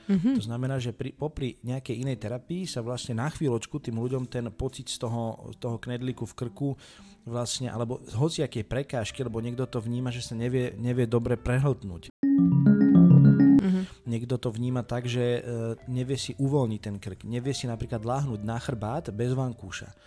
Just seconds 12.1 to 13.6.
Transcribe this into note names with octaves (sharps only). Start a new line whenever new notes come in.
C#4
F3
C#3
G#3
C#4
F3
C#3
G#3
C#4